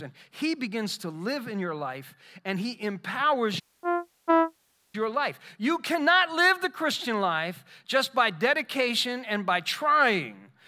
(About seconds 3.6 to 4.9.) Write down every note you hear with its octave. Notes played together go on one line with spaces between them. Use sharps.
F4
E4